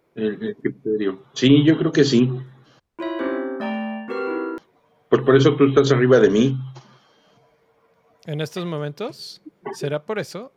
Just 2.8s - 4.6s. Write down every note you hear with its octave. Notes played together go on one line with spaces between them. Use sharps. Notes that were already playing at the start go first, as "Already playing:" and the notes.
E4 F4 C#5 E5
C4 C#4 D#4 G4 C5
A3 D5 G5 A#5
C4 F#4 G4 A#4 B4 F6
D#4 E4